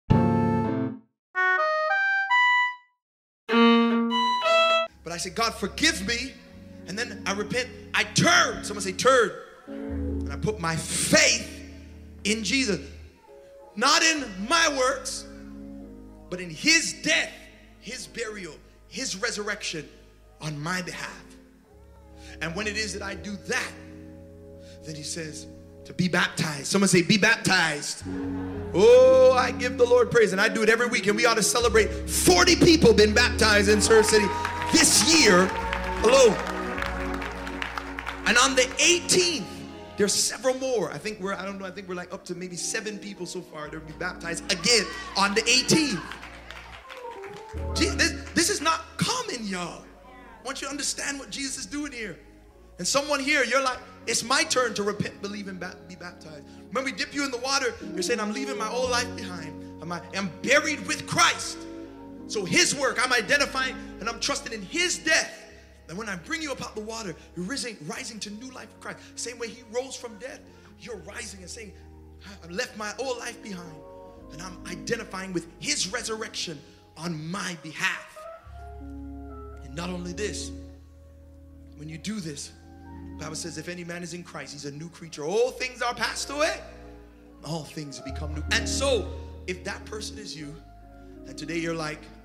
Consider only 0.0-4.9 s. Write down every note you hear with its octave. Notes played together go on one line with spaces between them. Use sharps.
D#2 G#2 C#3 F3 F#3 A4
A2 C3
F#4
D#5
G5
B5
A#3
B5
E5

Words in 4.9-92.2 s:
but I say, God, forgive me. And then I repent. I turn. Someone say, turn. And I put my faith in Jesus. Not in my works, but in his death, his burial, his resurrection on my behalf. And when it is that I do that, then he says to be baptized. Someone say, be baptized. Oh, I give the Lord praise. And I do it every week. And we ought to celebrate 40 people been baptized in Surf City this year alone. And on the 18th, there's several more. I think we're, I don't know, I think we're like up to maybe seven people so far that will be baptized again on the 18th. This, this is not common, y'all. I want you to understand what Jesus is doing here. And someone here, you're like, it's my turn to repent, believe, and be baptized. When we dip you in the water, you're saying, I'm leaving my old life behind. I'm, I'm buried with Christ. So his work, I'm identifying and I'm trusting in his death. And when I bring you up out the water, you're rising, rising to new life with Christ. Same way he rose from death, you're rising and saying, "I've left my old life behind. And I'm identifying with his resurrection on my behalf. And not only this, when you do this, Bible says, if any man is in Christ, he's a new creature. All things are passed away. All things become new. And so, if that person is you, and today you're like,